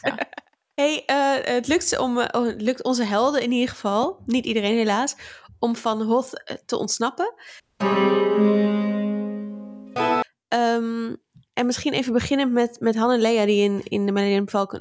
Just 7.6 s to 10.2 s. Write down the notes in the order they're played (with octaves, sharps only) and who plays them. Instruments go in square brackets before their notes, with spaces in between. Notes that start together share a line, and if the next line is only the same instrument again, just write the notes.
[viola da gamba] G3 [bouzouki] C4 D#4 G#4 C#5
[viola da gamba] G#3
[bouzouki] B3 E4 A4